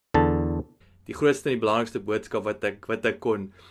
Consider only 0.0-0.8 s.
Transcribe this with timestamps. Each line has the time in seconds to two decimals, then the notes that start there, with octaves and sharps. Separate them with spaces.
0.14 E2 D3 A4 A5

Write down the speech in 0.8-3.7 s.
die grootste en die belangrikste boodskap wat ek wat ek kon